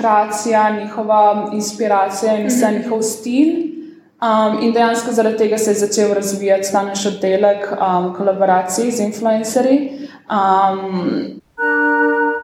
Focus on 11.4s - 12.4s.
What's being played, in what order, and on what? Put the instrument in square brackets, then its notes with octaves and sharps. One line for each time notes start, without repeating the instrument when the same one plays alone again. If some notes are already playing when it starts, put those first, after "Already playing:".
[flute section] D4 A#4 A#5 F#6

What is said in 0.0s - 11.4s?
kreacija, njihova inspiracija in vse mm -hmm. njihov stil. Um, in dejansko zaradi tega se je začel razvijati ta naš oddelek um, kolaboracij z influencerji. Um,